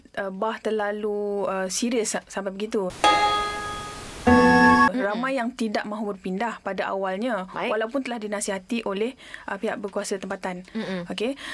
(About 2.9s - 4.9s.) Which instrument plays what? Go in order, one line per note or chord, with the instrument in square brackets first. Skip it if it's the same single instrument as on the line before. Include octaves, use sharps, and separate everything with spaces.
[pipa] G#4
[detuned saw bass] F2 [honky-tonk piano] B3 [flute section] A5 C#6 G#6